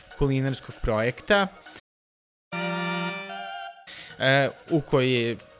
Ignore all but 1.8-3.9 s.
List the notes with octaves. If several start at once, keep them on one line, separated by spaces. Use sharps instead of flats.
F3 G3 D5 A#5 F6
F5 G5